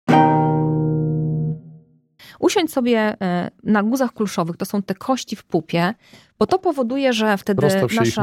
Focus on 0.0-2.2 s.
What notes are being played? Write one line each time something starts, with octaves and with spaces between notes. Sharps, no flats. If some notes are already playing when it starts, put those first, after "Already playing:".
D#2 B2 D#3 F#3 D#4 G5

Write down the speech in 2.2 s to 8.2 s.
Usiądź sobie e, na guzach kulszowych, to są te kości w pupie, bo to powoduje, że wtedy Prosto się nasza...